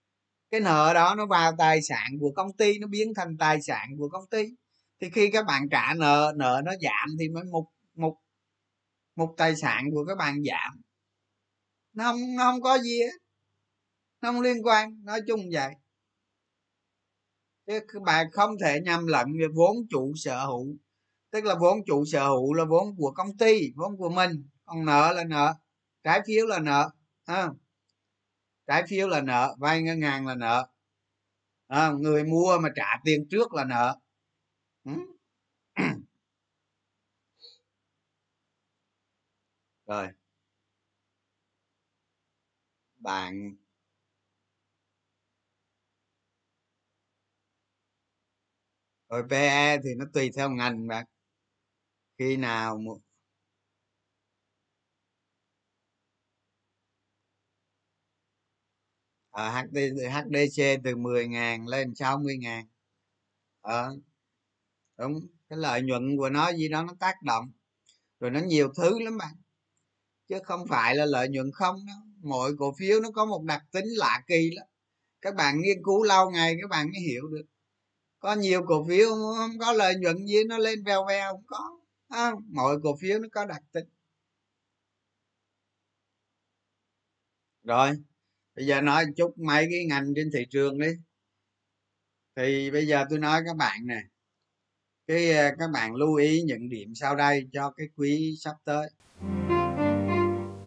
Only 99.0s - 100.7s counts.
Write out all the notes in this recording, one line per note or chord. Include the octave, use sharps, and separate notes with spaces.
F2 D3 G3 C4
F4
G2 G3 A#3 D4
F4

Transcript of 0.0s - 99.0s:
Cái nợ đó nó vào tài sản của công ty, nó biến thành tài sản của công ty. Thì khi các bạn trả nợ nợ nó giảm thì mới một một một tài sản của các bạn giảm. Nó không nó không có gì hết. Nó không liên quan, nói chung vậy. Chứ các bạn không thể nhầm lẫn về vốn chủ sở hữu tức là vốn chủ sở hữu là vốn của công ty vốn của mình. Còn nợ là nợ. Trái phiếu là nợ. À, trái phiếu là nợ. Vay ngân hàng là nợ. À, người mua mà trả tiền trước là nợ. Ừ. rồi. Bạn. Rồi PE thì nó tùy theo ngành bạn khi nào ở HD, HDC từ 10 ngàn lên 60 ngàn. Ờ đúng cái lợi nhuận của nó gì đó nó tác động rồi nó nhiều thứ lắm bạn. Chứ không phải là lợi nhuận không đó mỗi cổ phiếu nó có một đặc tính lạ kỳ lắm. Các bạn nghiên cứu lâu ngày các bạn mới hiểu được. Có nhiều cổ phiếu không có lợi nhuận gì nó lên vèo vèo không có à, mọi cổ phiếu nó có đặc tính. Rồi bây giờ nói chút mấy cái ngành trên thị trường đi. Thì bây giờ tôi nói các bạn nè. Cái à, các bạn lưu ý những điểm sau đây cho cái quý sắp tới